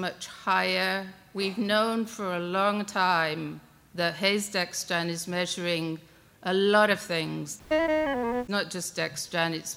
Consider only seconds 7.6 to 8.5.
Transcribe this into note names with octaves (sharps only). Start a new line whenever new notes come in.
D#4
E4
D#4
C#4
B3
A#3
B3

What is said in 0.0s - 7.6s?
much higher. We've known for a long time that haze dextran is measuring a lot of things,